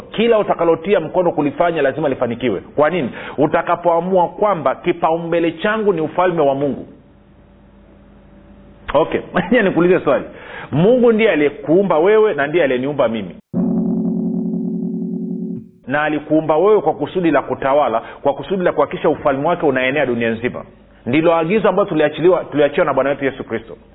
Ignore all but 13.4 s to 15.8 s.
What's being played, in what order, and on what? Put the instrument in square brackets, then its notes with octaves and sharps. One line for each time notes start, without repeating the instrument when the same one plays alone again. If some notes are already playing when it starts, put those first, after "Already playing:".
[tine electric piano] F3 F#3 A3 B3 C4 F#4